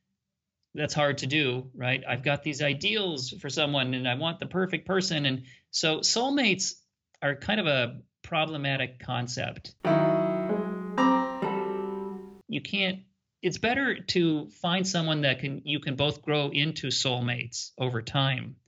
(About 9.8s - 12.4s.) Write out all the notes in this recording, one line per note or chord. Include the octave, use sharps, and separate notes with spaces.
D#3 F#3 E4
G#3
C4 A#5 D6
G3 F#4 A4